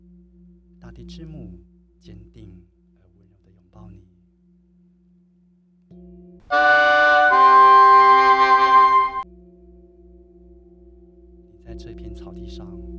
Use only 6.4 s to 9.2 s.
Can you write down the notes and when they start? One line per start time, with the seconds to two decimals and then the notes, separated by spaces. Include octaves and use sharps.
6.52 D5 F#5
7.33 G4 C6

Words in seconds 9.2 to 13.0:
你在这片草地上